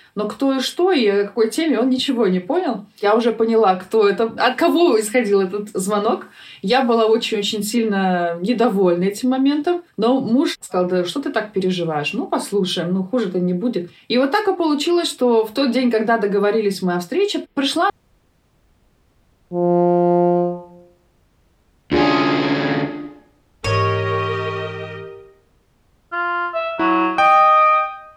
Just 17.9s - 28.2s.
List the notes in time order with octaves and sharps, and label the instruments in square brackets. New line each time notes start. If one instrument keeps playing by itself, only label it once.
[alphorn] F3
[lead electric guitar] D2 C#4 [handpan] D4 F4 G#4
[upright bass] G#2 E3 [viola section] G4 A#4 D#5 [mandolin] C#5
[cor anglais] F4
E5
[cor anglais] F#3 [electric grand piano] E4
[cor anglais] D#5 [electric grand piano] G5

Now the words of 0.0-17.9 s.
Но кто и что, и о какой теме, он ничего не понял. Я уже поняла, кто это, от кого исходил этот звонок. Я была очень-очень сильно недовольна этим моментом. Но муж сказал, да что ты так переживаешь? Ну, послушаем, ну, хуже-то не будет. И вот так и получилось, что в тот день, когда договорились мы о встрече, пришла